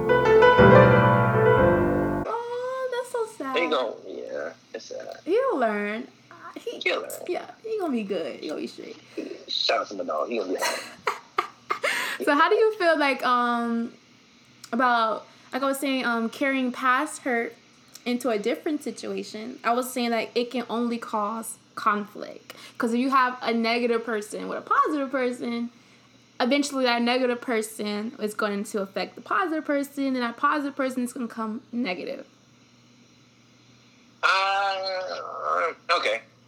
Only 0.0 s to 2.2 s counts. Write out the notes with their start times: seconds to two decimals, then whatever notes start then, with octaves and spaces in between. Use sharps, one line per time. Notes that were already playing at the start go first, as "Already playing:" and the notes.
Already playing: C2 C3 F3 A3
0.09 B4
0.25 A4
0.42 B4
0.58 B1 A2 G3 B4
0.71 C5
0.75 D5
0.92 B4
1.34 A4
1.45 B4
1.57 G1 G2 F3 C5